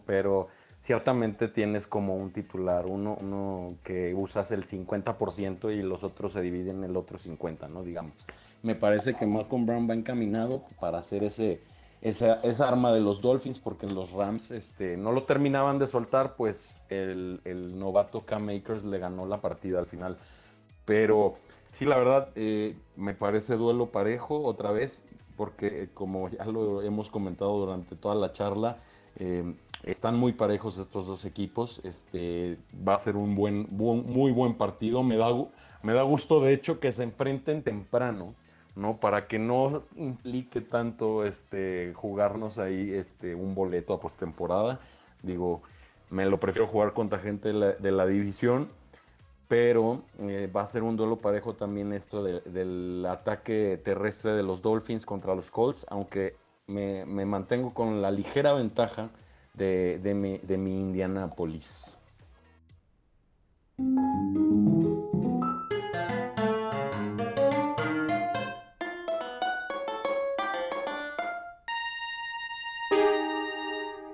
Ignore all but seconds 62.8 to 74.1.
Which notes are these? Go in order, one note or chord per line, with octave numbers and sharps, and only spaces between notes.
C4
G#5
G2
D#4
G#2
E3
G#4
F3
B3
E6
G#4
F3
B3
A3
C#3
G#2
A#3
C#4
D4
D#3
F4
C5
F4
E5
B3
F#5
C#5
A4
C#5
G4
F3
C#5
D4
F5
A#5
D#4 G4 G#4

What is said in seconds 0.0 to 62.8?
Pero ciertamente tienes como un titular, uno, uno que usas el 50% y los otros se dividen en el otro 50%, ¿no? Digamos. Me parece que Malcolm Brown va encaminado para hacer ese, esa, esa arma de los Dolphins, porque los Rams este, no lo terminaban de soltar, pues el, novato Cam Makers le ganó la partida al final. Pero sí, la verdad, eh, me parece duelo parejo otra vez, porque como ya lo hemos comentado durante toda la charla, eh, están muy parejos estos dos equipos. Este, va a ser un buen, muy buen partido. Me da, me da gusto, de hecho, que se enfrenten temprano, ¿no? Para que no implique tanto este, jugarnos ahí este, un boleto a postemporada. Digo, me lo prefiero jugar contra gente de la, división. Pero eh, va a ser un duelo parejo también esto del ataque terrestre de los Dolphins contra los Colts, aunque me, mantengo con la ligera ventaja de, mi, de mi Indianapolis.